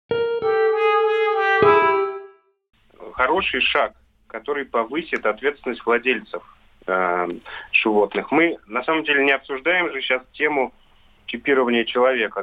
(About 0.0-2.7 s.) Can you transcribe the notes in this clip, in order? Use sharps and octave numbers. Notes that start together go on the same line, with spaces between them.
A#4
G4 A4
G#4
G#4
G4
E4 G#4
G4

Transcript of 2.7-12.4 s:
хороший шаг который повысит ответственность владельцев э, животных. Мы на самом деле не обсуждаем же сейчас тему чипирования человека.